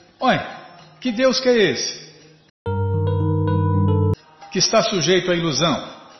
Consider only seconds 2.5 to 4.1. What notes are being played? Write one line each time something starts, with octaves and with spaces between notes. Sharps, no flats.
G2 A#4
D#3
B4
D#3
G2 B4
G2
A4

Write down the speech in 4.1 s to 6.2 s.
Que está sujeito à ilusão,